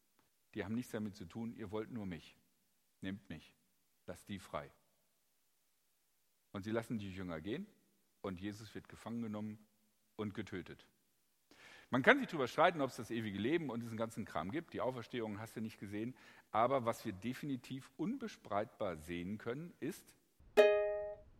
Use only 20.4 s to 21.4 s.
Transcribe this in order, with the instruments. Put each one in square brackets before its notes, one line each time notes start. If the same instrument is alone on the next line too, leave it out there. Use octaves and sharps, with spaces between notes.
[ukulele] G#4 D#5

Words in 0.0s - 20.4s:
die haben nichts damit zu tun, ihr wollt nur mich. Nehmt mich, lasst die frei. Und sie lassen die Jünger gehen und Jesus wird gefangen genommen und getötet. Man kann sich darüber streiten, ob es das ewige Leben und diesen ganzen Kram gibt. Die Auferstehung hast du nicht gesehen. Aber was wir definitiv unbestreitbar sehen können, ist,